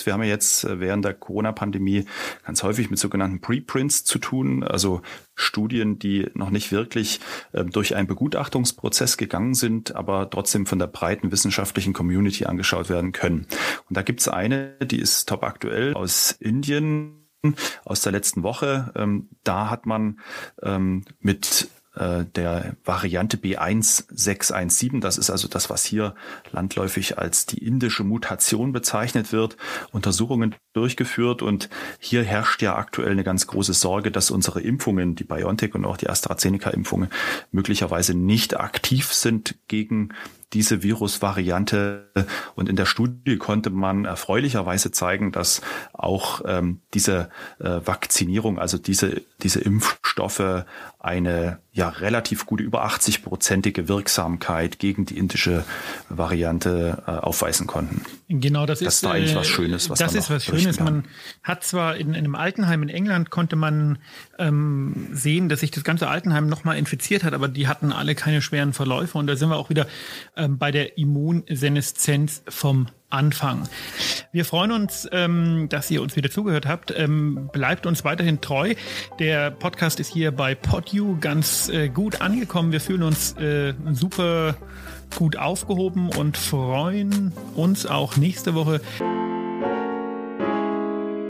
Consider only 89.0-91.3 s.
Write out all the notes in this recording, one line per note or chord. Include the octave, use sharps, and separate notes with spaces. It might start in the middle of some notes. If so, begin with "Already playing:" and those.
Already playing: F3 A3 C4
A3 C#4 F#4 A#4
G#3 C#4 E4 G#4